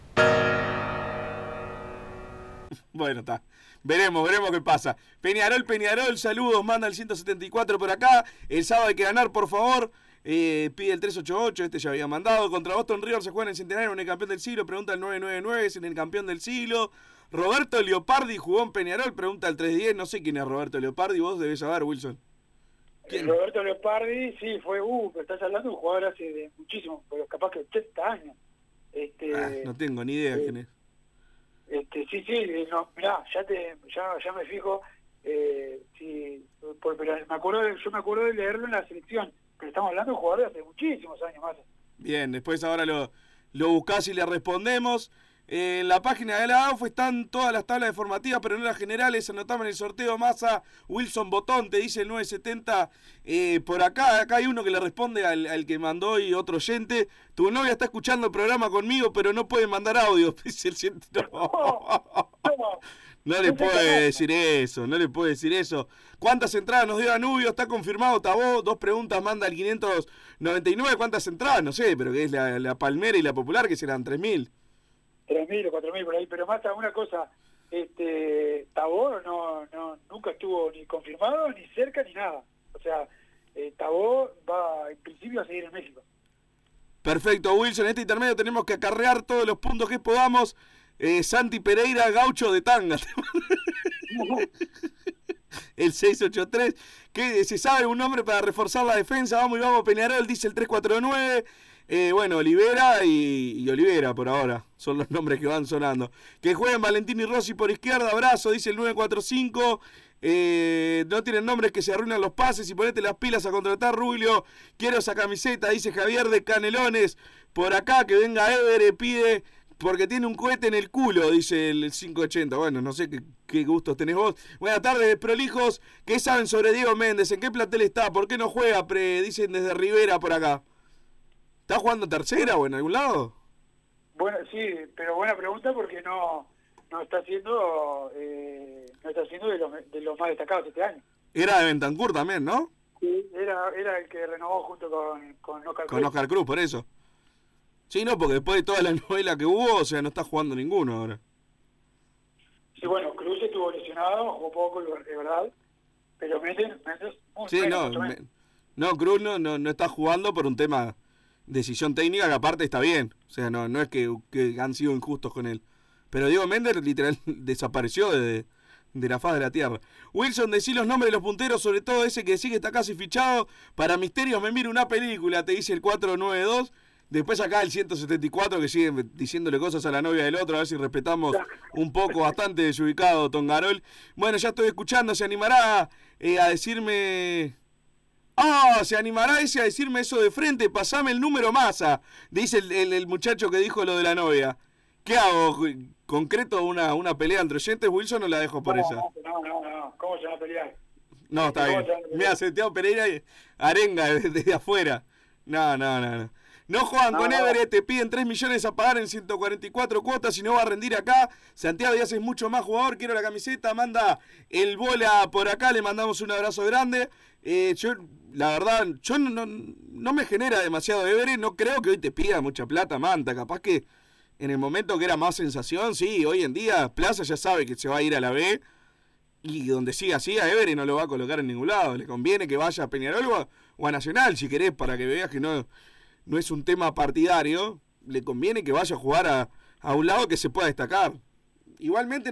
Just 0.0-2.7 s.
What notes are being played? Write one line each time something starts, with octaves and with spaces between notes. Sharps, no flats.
G#1 B2 A#4 D#5 F6 G#6